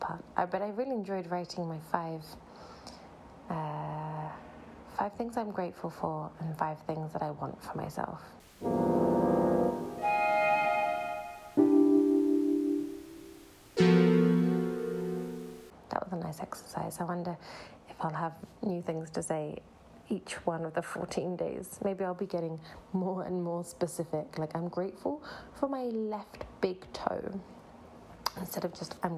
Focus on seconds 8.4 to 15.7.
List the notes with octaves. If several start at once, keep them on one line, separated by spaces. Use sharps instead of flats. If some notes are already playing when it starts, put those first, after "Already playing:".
B1 E2 G2 E3 F3 A#3
D#5 F5 G#5
D4 E4 G4
F3 B3 F#4 A4 A#4